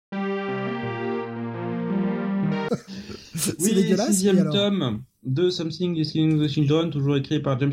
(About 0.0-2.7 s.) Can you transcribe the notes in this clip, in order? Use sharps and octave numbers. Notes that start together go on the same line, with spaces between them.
G3 G4
G3
C3
A#3
A#2
A#2
A#2
A#3
F3
A#3
G3
G3
G3
D#3
A#4